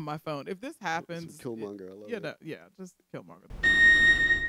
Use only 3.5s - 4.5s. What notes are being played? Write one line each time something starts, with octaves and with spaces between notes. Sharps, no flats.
A#6